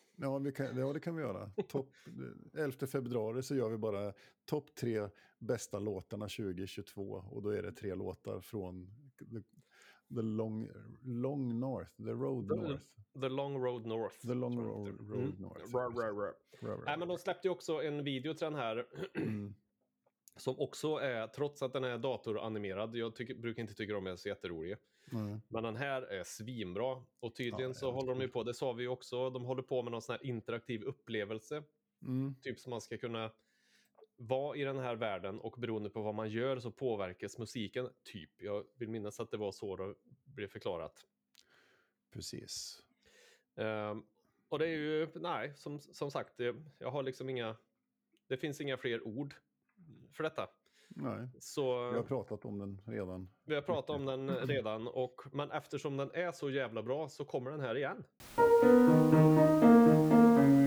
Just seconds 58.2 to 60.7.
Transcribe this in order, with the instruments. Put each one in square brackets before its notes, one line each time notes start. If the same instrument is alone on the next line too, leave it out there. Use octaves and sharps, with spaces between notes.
[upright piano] A#4
B3
D#3
D#3
D#4
A#3
D#3
A#3
C#3